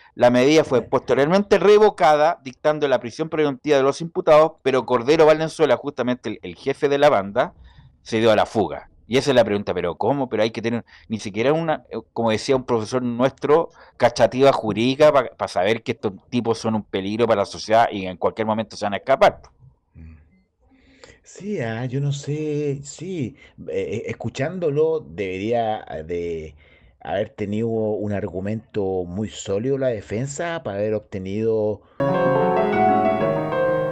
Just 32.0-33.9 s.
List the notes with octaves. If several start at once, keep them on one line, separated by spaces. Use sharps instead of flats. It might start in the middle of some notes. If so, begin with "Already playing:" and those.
Already playing: C#3 E3 C#5
F#3
C5
C#3
A4
F#3
G#3 E5
A2 F#5
C#4
C#4 E5
D#3 C#5
D#4
D#3 C5
D#3